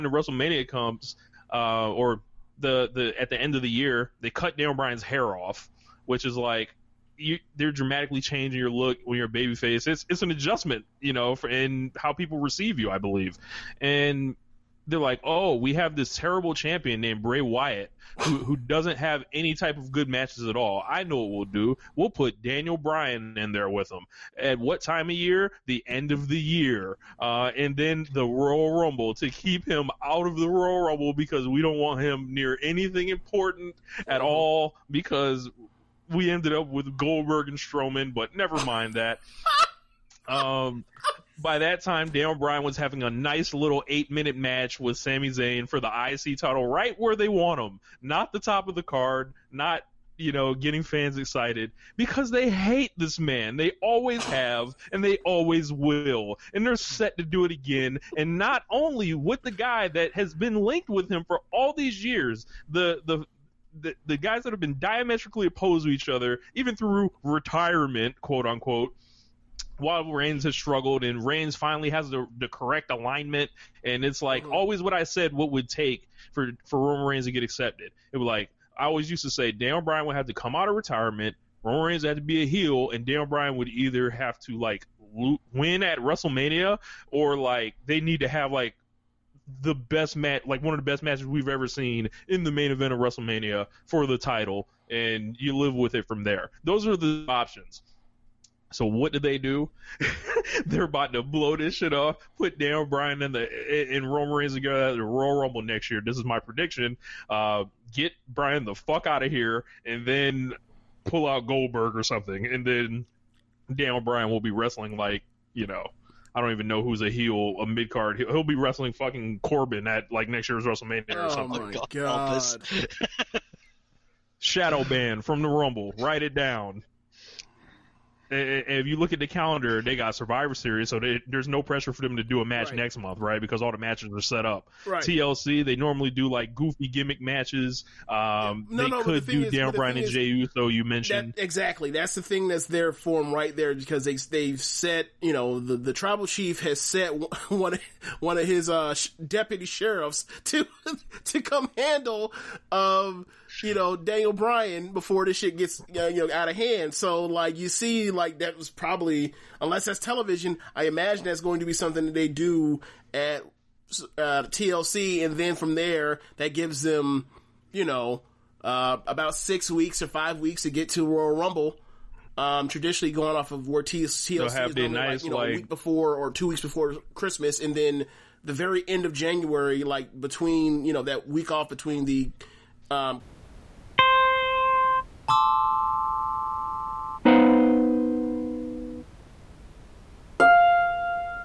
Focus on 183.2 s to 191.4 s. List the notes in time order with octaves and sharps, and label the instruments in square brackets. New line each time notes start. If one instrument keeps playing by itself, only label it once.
[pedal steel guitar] C5
[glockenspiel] A5 C6 D6 E6
[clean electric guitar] B3 D#4 B4 C5 F5 F#5
[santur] F5